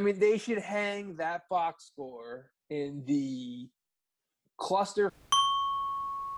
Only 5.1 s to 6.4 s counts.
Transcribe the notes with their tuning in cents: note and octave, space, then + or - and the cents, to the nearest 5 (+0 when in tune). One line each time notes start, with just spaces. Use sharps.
C#6 -5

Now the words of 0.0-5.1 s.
mean, they should hang that box score in the cluster